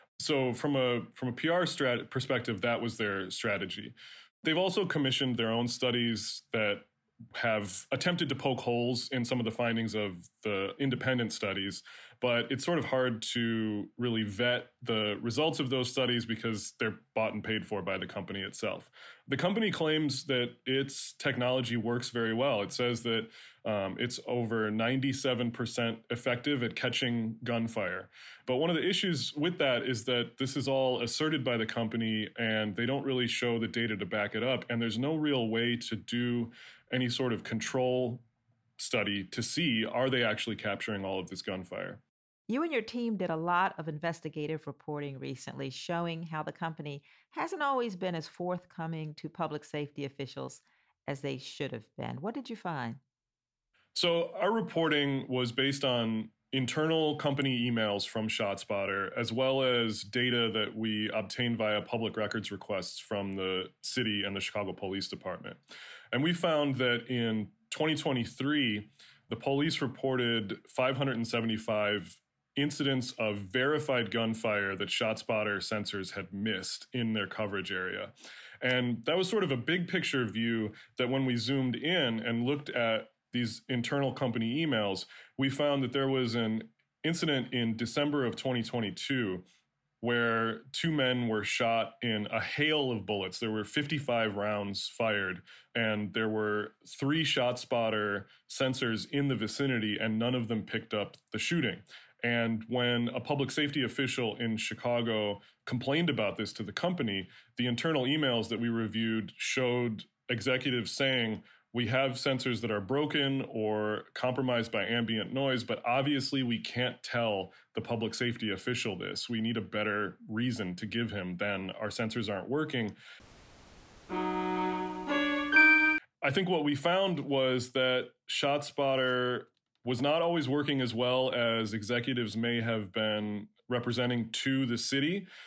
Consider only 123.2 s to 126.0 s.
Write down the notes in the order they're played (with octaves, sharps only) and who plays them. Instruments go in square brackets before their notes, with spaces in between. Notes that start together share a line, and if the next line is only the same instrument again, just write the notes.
[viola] F#3 D#4
D4 C#5
[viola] D#4 [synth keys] G6 D7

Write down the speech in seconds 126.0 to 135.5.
I think what we found was that ShotSpotter was not always working as well as executives may have been representing to the city,